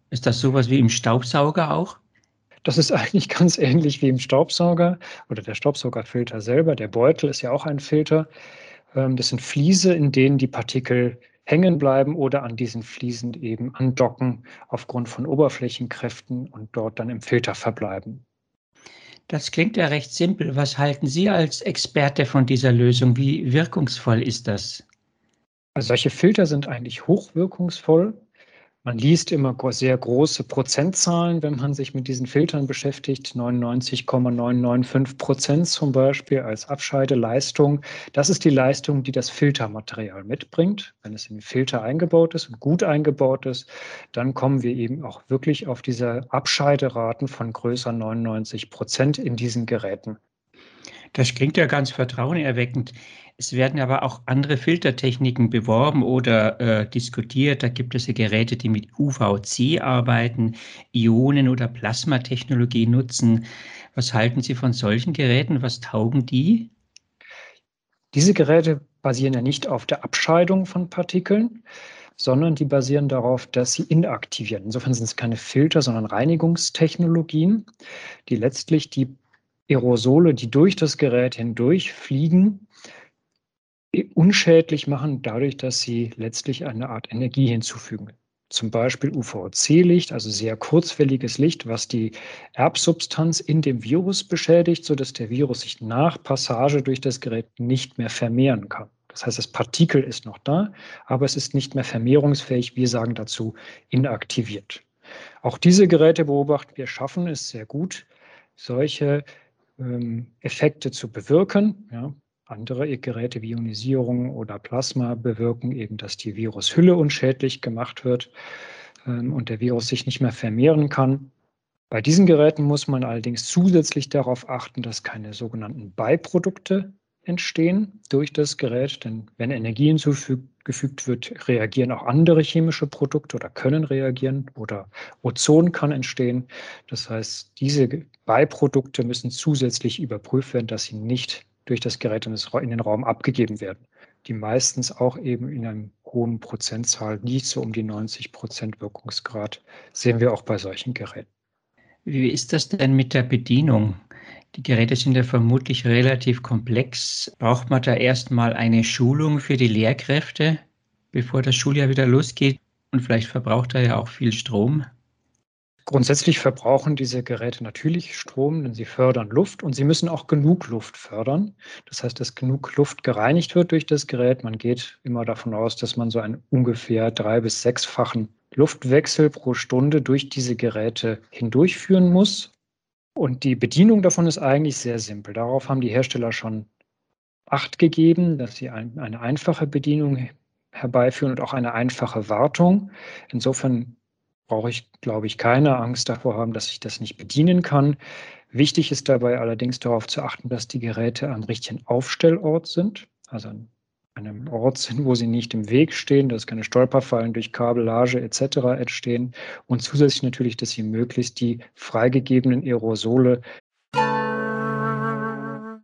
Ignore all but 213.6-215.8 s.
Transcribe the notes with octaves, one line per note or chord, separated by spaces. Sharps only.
C#3 A3 A#4 B4 A5